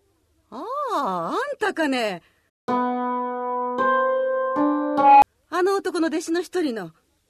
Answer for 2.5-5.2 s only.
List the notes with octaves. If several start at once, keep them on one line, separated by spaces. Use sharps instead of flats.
B3
C5
D4
C#4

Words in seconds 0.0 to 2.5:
ああ、あんたかね。